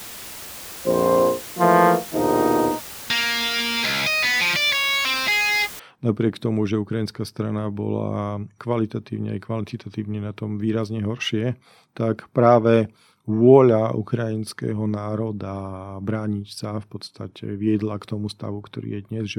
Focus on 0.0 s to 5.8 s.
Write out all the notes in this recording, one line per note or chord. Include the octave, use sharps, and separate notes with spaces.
A#1 F2 C5
E3 F3 A3 A#3 F4
A#1 D#2 B2 F3 D#4
A#3
C#2
D#5
B3
F3
D5
C#5
C4
G#4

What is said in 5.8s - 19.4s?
Napriek tomu, že ukrajinská strana bola kvalitatívne aj kvantitatívne na tom výrazne horšie, tak práve vôľa ukrajinského národa brániť sa v podstate viedla k tomu stavu, ktorý je dnes, že